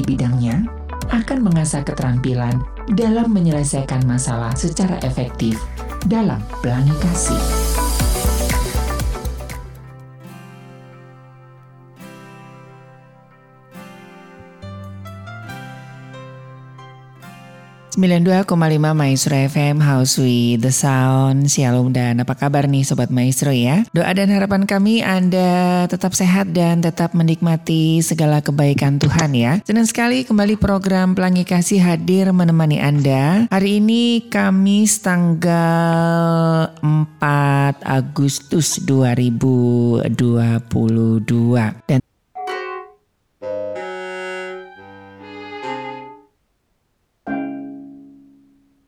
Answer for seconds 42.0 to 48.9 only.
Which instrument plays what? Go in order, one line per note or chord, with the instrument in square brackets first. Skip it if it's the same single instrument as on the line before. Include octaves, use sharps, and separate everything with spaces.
[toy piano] G#4 F5 F#5
[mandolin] F#4 G4 C5
[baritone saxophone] G2 [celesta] C5 D#5
[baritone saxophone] F#3 [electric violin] G5 [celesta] G#5
[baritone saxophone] G2
[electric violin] D4 G#4
[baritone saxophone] C3 [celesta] A5
[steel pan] G#3 C#4 E4 F5 G5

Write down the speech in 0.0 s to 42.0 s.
bidangnya, akan mengasah keterampilan dalam menyelesaikan masalah secara efektif dalam pelangi kasih. ...92,5 Maestro FM House with the Sound. Shalom dan apa kabar nih Sobat Maestro ya? Doa dan harapan kami Anda tetap sehat dan tetap menikmati segala kebaikan Tuhan ya. Senang sekali kembali program Pelangi Kasih hadir menemani Anda. Hari ini Kamis tanggal 4 Agustus 2022 Dan